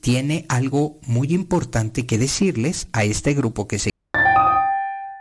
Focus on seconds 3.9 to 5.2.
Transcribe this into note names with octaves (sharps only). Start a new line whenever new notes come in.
A6
G5
D#6
G5